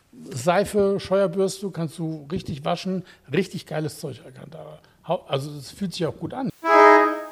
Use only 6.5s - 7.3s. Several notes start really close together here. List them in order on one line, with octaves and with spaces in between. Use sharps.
E4 G#4 D#4 D#5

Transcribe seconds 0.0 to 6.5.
Seife, Scheuerbürste, kannst du richtig waschen. Richtig geiles Zeug, Alcantara. Also es fühlt sich auch gut an.